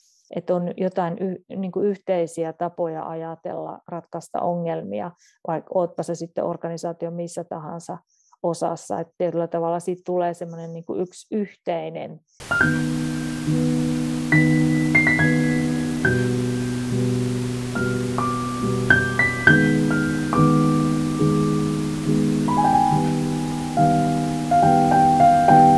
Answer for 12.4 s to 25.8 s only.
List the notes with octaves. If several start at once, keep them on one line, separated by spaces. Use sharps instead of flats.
F6
D#3 B3 G6
D#3 B3
D#3 B3 B6
C7
B6
D#3 B3 G#6
B2 G3 B3 G6
B2 G3 B3
B2 G3 B3 F6
D6
B2 G3 B3
G6
B6
D#3 G#3 B3 G6
F6
D#3 G#3 B3 D6
D#3 G#3 B3
D#3 G#3 B3
B5
G#5
G5
G#5
D#3 G3 B3
D#3 G3 B3 F5
F5
D#3 G3 B3 G5
G5
F5
D#3 G3 B3 G5